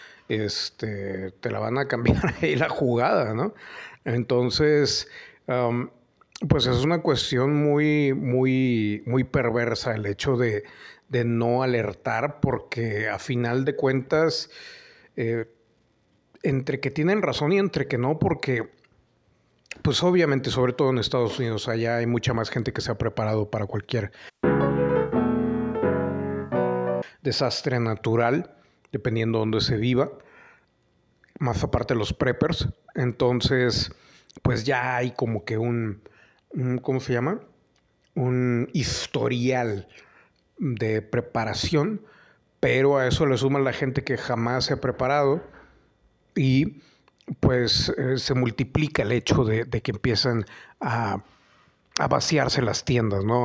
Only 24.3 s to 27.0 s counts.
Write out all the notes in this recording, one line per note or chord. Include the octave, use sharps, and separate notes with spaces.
C#2 C#3 E3 B4
C#5
B4
B4
A4
E2 B2 A3 A4
A4
F#2 C#3 G#3 B4
B2 F#3 B3 D5
D5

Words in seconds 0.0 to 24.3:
este, te la van a cambiar ahí la jugada, ¿no? Entonces, pues es una cuestión muy, muy, muy perversa el hecho de, no alertar, porque a final de cuentas, eh, entre que tienen razón y entre que no, porque, pues obviamente, sobre todo en Estados Unidos, allá hay mucha más gente que se ha preparado para cualquier